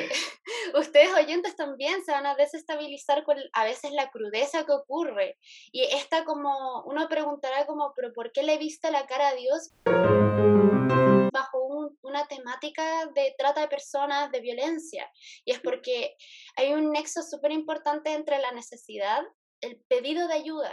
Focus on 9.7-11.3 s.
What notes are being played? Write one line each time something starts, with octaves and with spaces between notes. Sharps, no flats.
F3 A#4 C#5
G#2 C5
G#2
G#3
G3
C3
C3 C5
G3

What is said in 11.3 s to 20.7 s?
bajo una temática de trata de personas, de violencia? Y es porque hay un nexo súper importante entre la necesidad el pedido de ayuda.